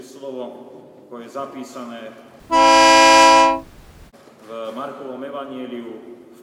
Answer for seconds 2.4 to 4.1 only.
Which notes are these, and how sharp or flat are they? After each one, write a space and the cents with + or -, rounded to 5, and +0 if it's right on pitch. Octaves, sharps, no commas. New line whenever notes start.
C4 +45 E4 -15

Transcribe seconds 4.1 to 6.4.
v Markovom evanieliu v